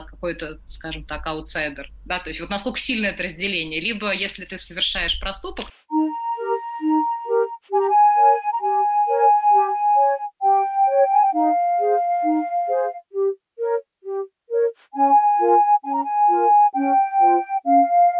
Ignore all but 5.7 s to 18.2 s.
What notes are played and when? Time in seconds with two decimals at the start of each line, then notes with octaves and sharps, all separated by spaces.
5.91 D#4 A#5
6.36 G4 A#4
6.81 D#4
7.27 G4 A#4
7.71 G4 G#5
7.79 A#5
7.88 G#5
8.17 A#4 C#5
8.53 A#5
8.62 G4 G#5
9.07 A#4 C#5
9.52 G4
9.97 C#5
10.42 G4 G5
10.87 C#5
11.12 G#5
11.22 G5
11.33 D#4 F5
11.78 G#4 C5
12.23 D#4
12.68 G#4 C5
13.13 G4
13.58 A#4 C#5
14.04 G4
14.49 A#4 C#5
14.94 C#4 G#5
15.39 F4 A#4
15.84 C#4 G#5
15.94 A#5
16.04 G#5
16.29 F4 A#4
16.74 C#4 G5
17.19 F4 C5
17.64 C#4 F5